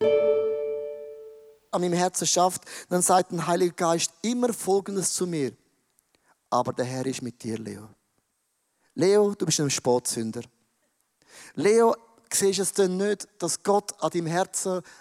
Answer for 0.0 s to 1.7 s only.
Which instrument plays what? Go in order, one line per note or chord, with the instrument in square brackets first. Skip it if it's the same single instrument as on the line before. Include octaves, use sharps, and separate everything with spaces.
[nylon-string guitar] A4 D5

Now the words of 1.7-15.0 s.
an meinem Herzen schafft, dann sagt der Heilige Geist immer Folgendes zu mir aber der Herr ist mit dir, Leo. Leo, du bist ein Sportsünder. Leo, siehst es denn nicht, dass Gott an deinem Herzen